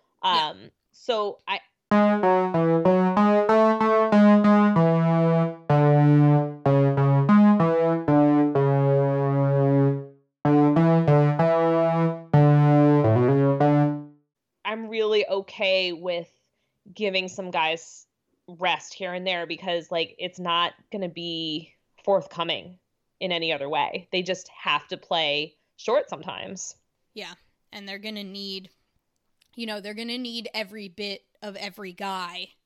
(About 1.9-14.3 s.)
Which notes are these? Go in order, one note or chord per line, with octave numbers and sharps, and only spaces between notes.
G#3
F#3
E3
F#3
G#3
A3
A3
G#3
G#3
E3
D3
C#3
C#3
G#3
E3
D3
C#3
D3
E3
D3
E3
D3
A2
B2
C#3
D3